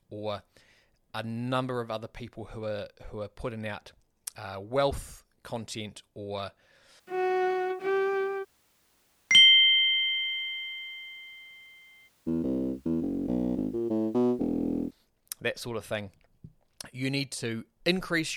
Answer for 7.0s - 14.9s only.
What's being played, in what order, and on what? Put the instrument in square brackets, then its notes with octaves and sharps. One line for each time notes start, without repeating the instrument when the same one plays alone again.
[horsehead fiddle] F#4
G4
[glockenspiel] C7 G7
[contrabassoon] E2
C2
E2
F#1
B1
G#1
A#2
A2
B2
E1